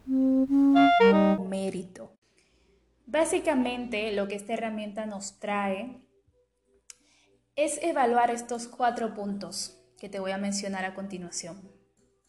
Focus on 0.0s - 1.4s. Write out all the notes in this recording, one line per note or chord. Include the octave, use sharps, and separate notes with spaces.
C4
C#4
F5
G3 A#4
D#4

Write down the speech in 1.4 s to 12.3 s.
mérito. Básicamente lo que esta herramienta nos trae es evaluar estos cuatro puntos que te voy a mencionar a continuación.